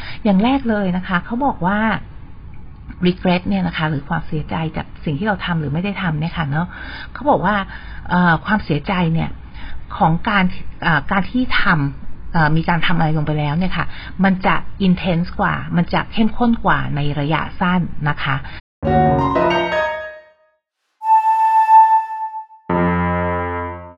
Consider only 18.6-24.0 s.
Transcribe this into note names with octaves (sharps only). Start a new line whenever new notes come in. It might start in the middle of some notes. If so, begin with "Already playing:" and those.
D#2 C#4 F#4
F#1 F#2
A#5 C6
F3 B4 D#5 E5
A#5 G6 C#7 F7
D#5 G#6
A5
F2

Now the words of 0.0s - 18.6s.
อย่างแรกเลยนะคะเขาบอกว่า regret เนี่ยนะคะ หรือความเสียใจจากสิ่งที่เราทำหรือไม่ได้ทำเนี่ยค่ะเนาะ เขาบอกว่าความเสียใจเนี่ยของการการที่ทำมีการทำอะไรลงไปแล้วเนี่ยค่ะมันจะอินเทนส์กว่า มันจะเข้มข้นกว่าในระยะสั้นนะคะ